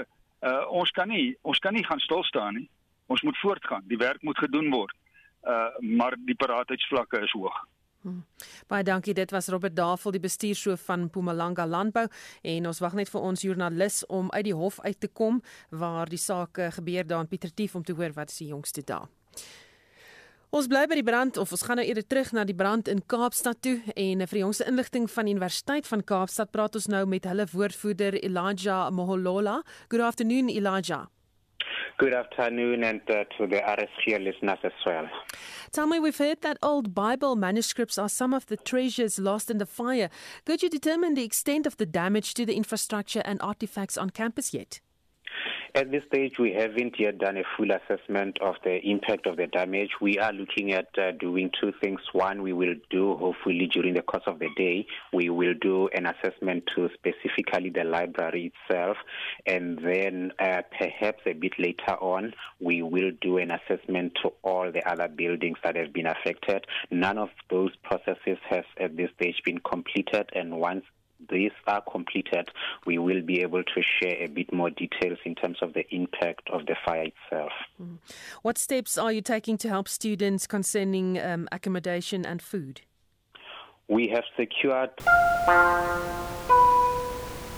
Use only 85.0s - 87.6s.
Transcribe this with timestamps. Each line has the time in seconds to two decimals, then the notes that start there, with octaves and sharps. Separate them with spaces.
85.07 F5
85.47 F3
86.49 B4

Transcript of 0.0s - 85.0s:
uh, ons kan nie ons kan nie gaan stil staan nie. Ons moet voortgaan. Die werk moet gedoen word. Uh maar die paraatheidsvlakke is hoog. Hmm. Baie dankie. Dit was Robert Davel, die bestuurshoof van Mpumalanga Landbou en ons wag net vir ons joernalis om uit die hof uit te kom waar die saak eh, gebeur daar in Pietertief om te hoor wat die jongste daar. Ons bly by die brand of ons gaan nou eerder terug na die brand in Kaapstad toe en vir die jongste inligting van die Universiteit van Kaapstad praat ons nou met hulle woordvoerder Elijah Moholola. Good afternoon Elijah. Good afternoon and uh, to the RSG listeners as well. Tell me, we've heard that old Bible manuscripts are some of the treasures lost in the fire. Could you determine the extent of the damage to the infrastructure and artifacts on campus yet? At this stage, we haven't yet done a full assessment of the impact of the damage. We are looking at uh, doing two things. One, we will do, hopefully, during the course of the day, we will do an assessment to specifically the library itself. And then, uh, perhaps a bit later on, we will do an assessment to all the other buildings that have been affected. None of those processes has at this stage been completed. And once these are completed, we will be able to share a bit more details in terms of the impact of the fire itself. Mm. What steps are you taking to help students concerning um, accommodation and food? We have secured